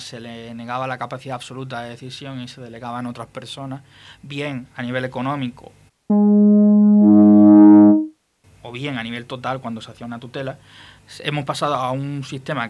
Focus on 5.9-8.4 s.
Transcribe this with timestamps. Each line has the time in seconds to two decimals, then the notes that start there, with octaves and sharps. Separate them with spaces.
6.10 G#3
7.04 D#4